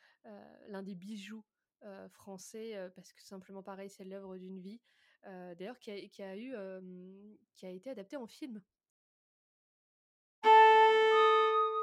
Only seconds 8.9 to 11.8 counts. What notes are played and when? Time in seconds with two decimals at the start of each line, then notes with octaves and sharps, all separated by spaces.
10.44 A4 A5
11.12 D#6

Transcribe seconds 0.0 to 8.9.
l'un des bijoux français, parce que simplement pareil, c'est l'œuvre d'une vie. D'ailleurs, qui a, qui a eu, qui a été adapté en film